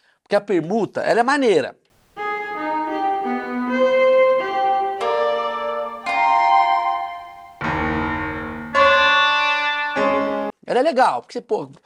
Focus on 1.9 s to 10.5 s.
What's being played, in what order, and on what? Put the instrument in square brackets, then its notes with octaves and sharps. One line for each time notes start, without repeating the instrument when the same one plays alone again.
[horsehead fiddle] G#4
D#4
G4
B3
C5
G4
[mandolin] A#3 A4 [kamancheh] D5
[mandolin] F4 A#5 [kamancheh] G5 C6
[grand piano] F#1 D#2
[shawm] D4 [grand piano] C#5 C6 C#6
[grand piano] G#3 C#4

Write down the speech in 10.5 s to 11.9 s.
Ela é legal. Porque você, pô,